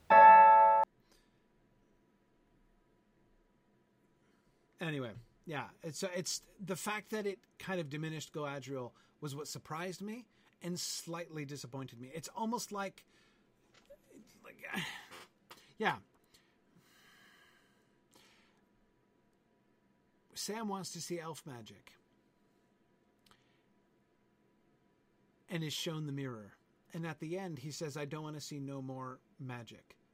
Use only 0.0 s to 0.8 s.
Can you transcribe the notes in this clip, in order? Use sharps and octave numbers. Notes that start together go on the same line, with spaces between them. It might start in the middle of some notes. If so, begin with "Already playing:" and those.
C#5 E5 A5